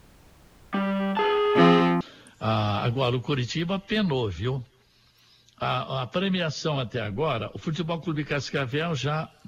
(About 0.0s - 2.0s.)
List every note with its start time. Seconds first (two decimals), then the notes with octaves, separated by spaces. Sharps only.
0.74 G3
1.17 G#4 A5
1.55 F3 C4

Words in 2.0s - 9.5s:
Ah, agora o Curitiba penou, viu? A, a premiação até agora, o Futebol Clube Cascavel já